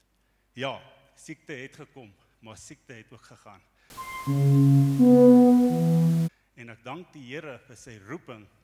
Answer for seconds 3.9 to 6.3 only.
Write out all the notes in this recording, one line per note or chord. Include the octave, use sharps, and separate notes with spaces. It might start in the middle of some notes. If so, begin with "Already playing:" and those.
C6
C#3
B3
E3